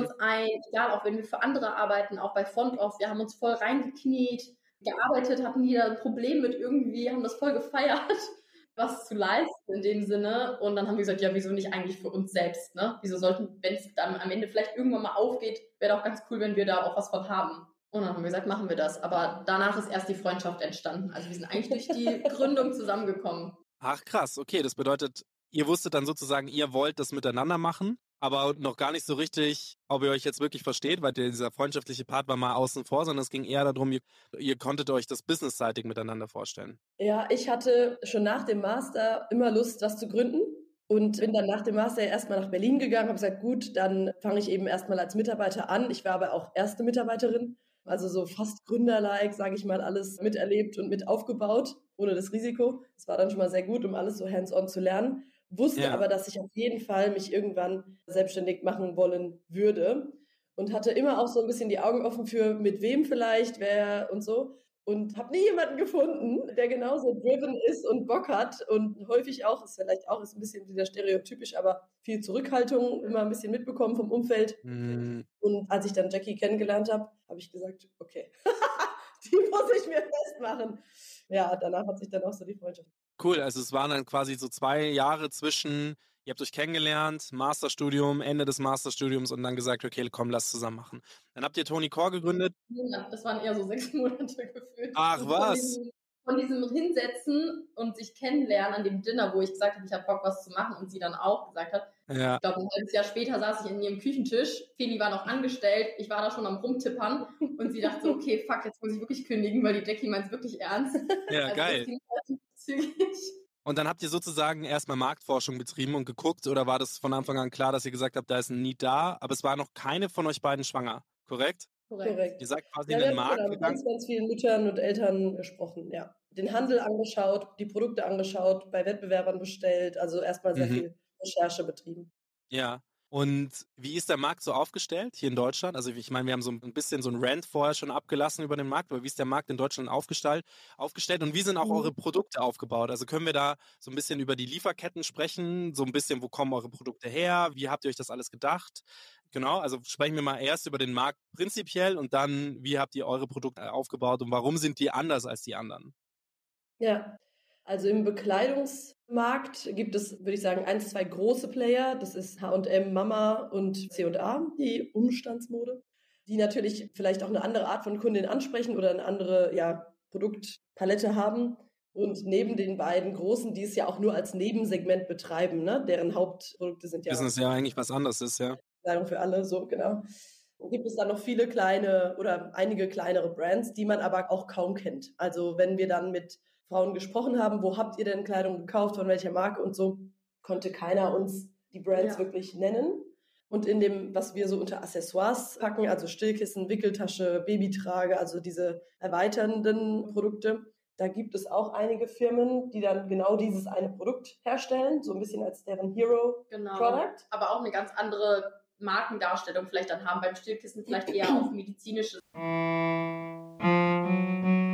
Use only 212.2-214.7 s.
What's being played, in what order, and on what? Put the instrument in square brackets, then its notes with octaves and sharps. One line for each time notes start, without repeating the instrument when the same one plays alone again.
[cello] E3
F3
F#3
F#3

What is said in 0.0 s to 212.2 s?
uns ein, egal, auch wenn wir für andere arbeiten, auch bei Font Off, wir haben uns voll reingekniet, gearbeitet, hatten nie ein Problem mit irgendwie, haben das voll gefeiert, was zu leisten in dem Sinne. Und dann haben wir gesagt, ja, wieso nicht eigentlich für uns selbst, ne? Wieso sollten, wenn es dann am Ende vielleicht irgendwann mal aufgeht, wäre doch ganz cool, wenn wir da auch was von haben. Und dann haben wir gesagt, machen wir das. Aber danach ist erst die Freundschaft entstanden. Also wir sind eigentlich durch die Gründung zusammengekommen. Ach krass, okay. Das bedeutet, ihr wusstet dann sozusagen, ihr wollt das miteinander machen aber noch gar nicht so richtig, ob ihr euch jetzt wirklich versteht, weil dieser freundschaftliche Part war mal außen vor, sondern es ging eher darum, ihr, ihr konntet euch das businessseitig miteinander vorstellen. Ja, ich hatte schon nach dem Master immer Lust, was zu gründen und bin dann nach dem Master erstmal nach Berlin gegangen, habe gesagt, gut, dann fange ich eben erstmal als Mitarbeiter an. Ich war aber auch erste Mitarbeiterin, also so fast Gründerlike, sage ich mal, alles miterlebt und mit aufgebaut, ohne das Risiko. Das war dann schon mal sehr gut, um alles so hands-on zu lernen wusste ja. aber, dass ich auf jeden Fall mich irgendwann selbstständig machen wollen würde und hatte immer auch so ein bisschen die Augen offen für mit wem vielleicht, wer und so und habe nie jemanden gefunden, der genauso driven ist und Bock hat und häufig auch, ist vielleicht auch ist ein bisschen wieder stereotypisch, aber viel Zurückhaltung immer ein bisschen mitbekommen vom Umfeld. Mhm. Und als ich dann Jackie kennengelernt habe, habe ich gesagt, okay, die muss ich mir festmachen. Ja, danach hat sich dann auch so die Freundschaft Cool, also es waren dann quasi so zwei Jahre zwischen, ihr habt euch kennengelernt, Masterstudium, Ende des Masterstudiums und dann gesagt, okay, komm, lass zusammen machen. Dann habt ihr Tony Core gegründet. Ja, das waren eher so sechs Monate gefühlt. Ach was? Von diesem, Hinsetzen und sich kennenlernen an dem Dinner, wo ich gesagt habe, ich habe Bock, was zu machen und sie dann auch gesagt hat. Ja. Ich glaube, ein halbes Jahr später saß ich in ihrem Küchentisch. Feli war noch angestellt. Ich war da schon am Rumtippern und sie dachte so, okay, fuck, jetzt muss ich wirklich kündigen, weil die Jackie meint es wirklich ernst. Ja, also geil. Und dann habt ihr sozusagen erstmal Marktforschung betrieben und geguckt oder war das von Anfang an klar, dass ihr gesagt habt, da ist ein Need da, aber es war noch keine von euch beiden schwanger, korrekt? Korrekt. Ihr seid quasi ja, in den Markt gegangen. ganz, ganz vielen Müttern und Eltern gesprochen, ja. Den Handel angeschaut, die Produkte angeschaut, bei Wettbewerbern bestellt, also erstmal sehr mhm. viel Recherche betrieben. Ja. Und wie ist der Markt so aufgestellt hier in Deutschland? Also ich meine, wir haben so ein bisschen so ein Rant vorher schon abgelassen über den Markt, aber wie ist der Markt in Deutschland aufgestellt? aufgestellt und wie sind auch mhm. eure Produkte aufgebaut? Also können wir da so ein bisschen über die Lieferketten sprechen, so ein bisschen, wo kommen eure Produkte her? Wie habt ihr euch das alles gedacht? Genau, also sprechen wir mal erst über den Markt prinzipiell und dann, wie habt ihr eure Produkte aufgebaut und warum sind die anders als die anderen? Ja, also im Bekleidungsmarkt gibt es, würde ich sagen, ein, zwei große Player. Das ist H&M, Mama und C&A, die Umstandsmode, die natürlich vielleicht auch eine andere Art von Kundin ansprechen oder eine andere ja, Produktpalette haben. Und neben den beiden großen, die es ja auch nur als Nebensegment betreiben, ne? deren Hauptprodukte sind ja. Business ja eigentlich was anderes ist, ja. Kleidung für alle, so genau. Und gibt es dann noch viele kleine oder einige kleinere Brands, die man aber auch kaum kennt. Also wenn wir dann mit Frauen gesprochen haben, wo habt ihr denn Kleidung gekauft, von welcher Marke und so, konnte keiner uns die Brands ja. wirklich nennen. Und in dem, was wir so unter Accessoires packen, also Stillkissen, Wickeltasche, Babytrage, also diese erweiternden Produkte, Da gibt es auch einige Firmen, die dann genau dieses eine Produkt herstellen, so ein bisschen als deren Hero Genau. Product. Aber auch eine ganz andere Markendarstellung vielleicht dann haben beim Stillkissen vielleicht eher auf medizinische